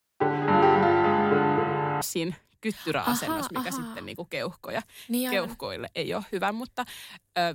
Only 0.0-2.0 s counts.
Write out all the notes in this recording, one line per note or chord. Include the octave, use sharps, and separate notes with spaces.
D3 G4
G#4
G2 F4
G4
G2
F4
G#3
D3
D3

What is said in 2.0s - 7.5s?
siinä kyttyräasennossa, mikä aha. sitten niin kuin keuhkoja, niin keuhkoille ei ole hyvä. Mutta ö,